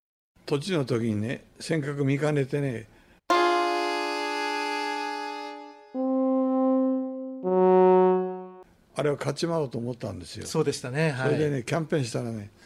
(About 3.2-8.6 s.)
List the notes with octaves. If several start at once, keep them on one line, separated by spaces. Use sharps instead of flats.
D4 F4 G#4
C4
F#3